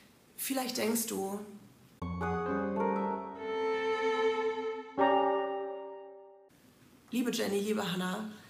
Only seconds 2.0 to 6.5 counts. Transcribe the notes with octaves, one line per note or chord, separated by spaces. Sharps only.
F2 C#6
G#4 F#5 D#6
G3 C#4 C5
A3 A#4
E5
C4 A4
C#4 G4 D5 A#5